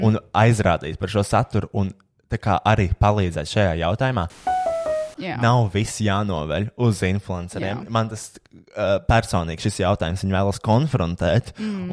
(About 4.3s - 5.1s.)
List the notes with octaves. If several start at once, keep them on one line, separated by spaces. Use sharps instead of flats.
F#5
E5
D#5